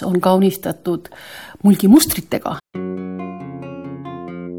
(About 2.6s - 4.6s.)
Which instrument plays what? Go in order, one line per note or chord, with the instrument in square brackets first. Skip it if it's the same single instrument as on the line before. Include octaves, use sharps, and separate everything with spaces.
[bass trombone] F#2 [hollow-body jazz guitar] F#3
[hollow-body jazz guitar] F#3
F4
[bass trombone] F2 [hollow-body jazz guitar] C#3
[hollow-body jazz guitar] C#4
C#3
[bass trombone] F2 [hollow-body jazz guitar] F4
[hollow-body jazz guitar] F3